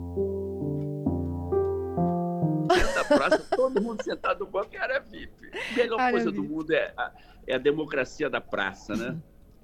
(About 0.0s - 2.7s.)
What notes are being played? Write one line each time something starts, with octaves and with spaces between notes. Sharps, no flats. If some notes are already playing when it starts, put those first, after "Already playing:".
Already playing: F2
G3
D3
F2
G4
F3
D#3